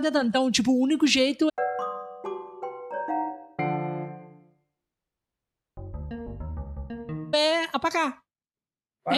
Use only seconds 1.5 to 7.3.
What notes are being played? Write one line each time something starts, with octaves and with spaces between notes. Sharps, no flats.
B4 C#5 D5 F#5 E6
C6 D6 D#6
F#4 G4 A5 C6 D6
B4 G5 C6
C#5 D5 A#5
D#4 F5 F#5 A#5
D3 F3 F#5 C7 D7
F#1
D2
A#3
G1
D#2
C#2
C#2
A#3
D#3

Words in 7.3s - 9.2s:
é apagar. É